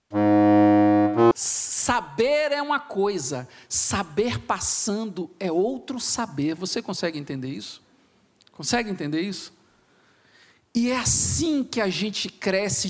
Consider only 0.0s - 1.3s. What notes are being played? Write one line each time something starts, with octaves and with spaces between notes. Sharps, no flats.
G#2
A#2